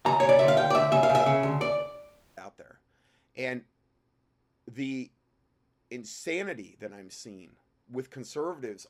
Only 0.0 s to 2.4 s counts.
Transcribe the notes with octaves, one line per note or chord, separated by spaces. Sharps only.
C#3 A#5
C#3 C#5
D5
D2 E5
F5
D2 G5
D5
D2 E5
C#3 E5
F5
C#3
E5
C#3
D2
D5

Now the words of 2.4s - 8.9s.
out there. And the insanity that I'm seeing with conservatives